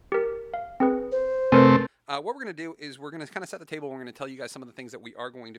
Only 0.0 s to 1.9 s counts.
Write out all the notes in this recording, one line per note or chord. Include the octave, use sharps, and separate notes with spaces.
G4 A#4
F5
C4 G#4 B4
C5
C3 A3 C4 A#4 B4 G#5